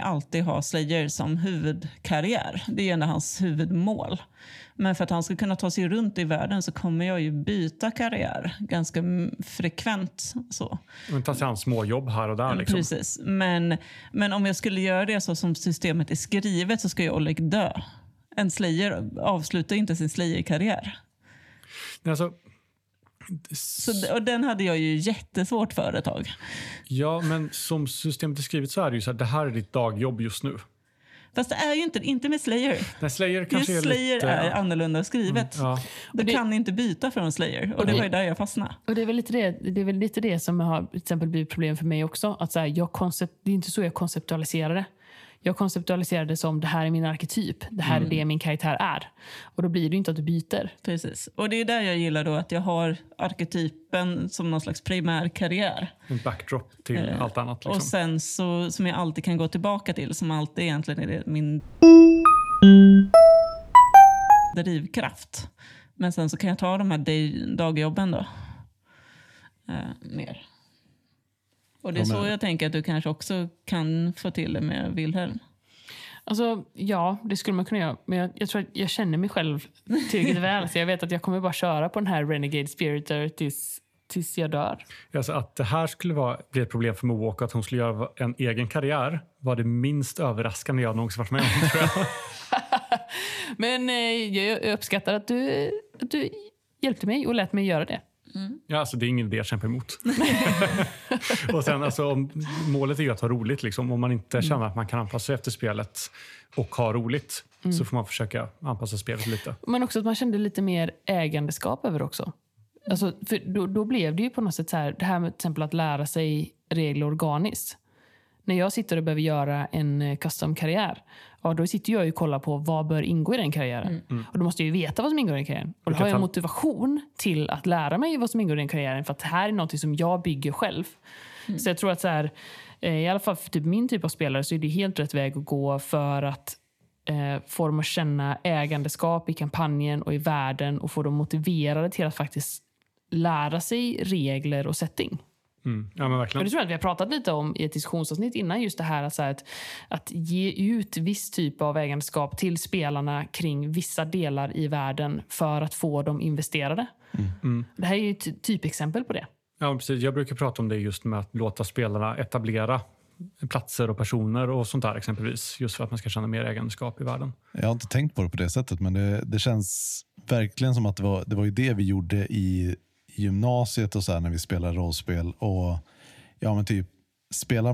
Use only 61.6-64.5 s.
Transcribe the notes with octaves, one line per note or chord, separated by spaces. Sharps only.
E4
D#6
G3
E5
B5
G5
G#5